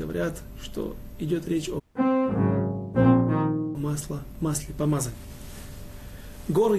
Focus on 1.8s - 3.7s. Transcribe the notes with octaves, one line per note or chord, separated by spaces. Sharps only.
C4
G#1 F#2 C#3
A#1 A#2 C4
D#3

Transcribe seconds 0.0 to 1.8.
говорят, что идет речь о